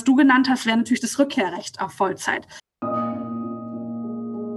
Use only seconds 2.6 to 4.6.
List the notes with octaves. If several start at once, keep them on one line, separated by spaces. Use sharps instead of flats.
A#2 D#5 D#6
A#2
A#2
A#2
G#3
G#3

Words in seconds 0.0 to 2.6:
du genannt hast, wäre natürlich das Rückkehrrecht auf Vollzeit.